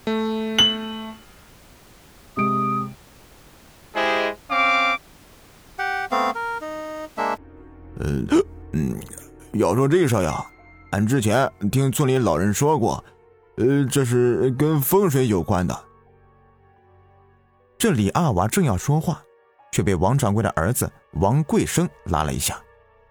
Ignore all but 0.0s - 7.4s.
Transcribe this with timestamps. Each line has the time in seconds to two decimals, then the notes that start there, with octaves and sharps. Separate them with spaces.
0.07 A3
0.59 F#7
2.37 C3 G#3 D#6 D7
3.95 G#3 E4 G4 G#4 C5 D#5
4.50 C4 C#4 F5 D6
5.79 G4 F#5
6.11 A3 B3 C4 F5
6.35 A#4
6.61 D#4
7.18 G#3 A#3 D4 E5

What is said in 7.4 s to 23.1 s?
：“呃，嗯，要说这事呀，俺之前听村里老人说过。”呃，这是跟风水有关的。这李二娃正要说话，却被王掌柜的儿子王贵生拉了一下。